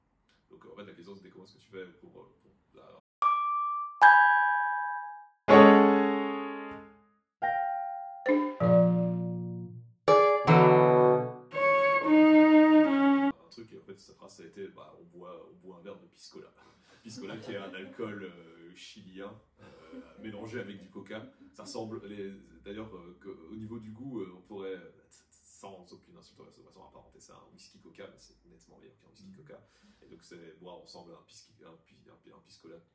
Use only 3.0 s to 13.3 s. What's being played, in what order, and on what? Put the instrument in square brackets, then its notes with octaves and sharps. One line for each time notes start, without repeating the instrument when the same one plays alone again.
[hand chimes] D6
G#5 B5 G6 G#6
[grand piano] G#3 C#4 A4 C#5 D#5 F#5
[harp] F5 G5 A#6
[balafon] D4 C5
[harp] A#2 [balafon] F3 D5
[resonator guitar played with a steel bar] G#4 D5
[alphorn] B2 [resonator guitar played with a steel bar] D3 E3 F#3
[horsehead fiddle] C#5
D#4
C#4